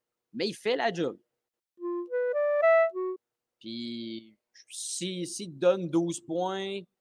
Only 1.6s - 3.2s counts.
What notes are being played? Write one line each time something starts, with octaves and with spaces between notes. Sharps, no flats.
F4
B4
D5
E5
F#4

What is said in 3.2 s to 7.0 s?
Puis, s'il si, donne 12 points,